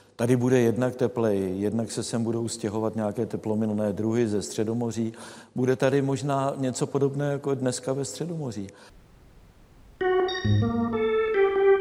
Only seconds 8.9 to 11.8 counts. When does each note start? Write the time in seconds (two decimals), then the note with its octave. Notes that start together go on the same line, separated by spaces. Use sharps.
10.01 F#4
10.28 A#6
10.45 G#2
10.62 A#3
10.93 A4
11.34 G4
11.56 G4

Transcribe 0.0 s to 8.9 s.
tady bude jednak tepleji, jednak se sem budou stěhovat nějaké teplomilné druhy ze Středomoří. Bude tady možná něco podobného jako dneska ve Středomoří.